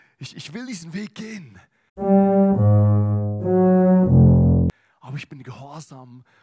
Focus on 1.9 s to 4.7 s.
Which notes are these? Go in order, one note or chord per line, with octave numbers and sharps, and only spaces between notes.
G3
G#2
F#3
F1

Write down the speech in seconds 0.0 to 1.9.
ich, ich will diesen Weg gehen.